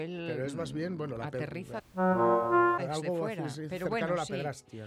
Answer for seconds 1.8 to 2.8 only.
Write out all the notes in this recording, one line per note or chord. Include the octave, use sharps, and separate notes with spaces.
F#3
A#2
F4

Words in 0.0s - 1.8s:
él Pero es más bien, bueno, la aterriza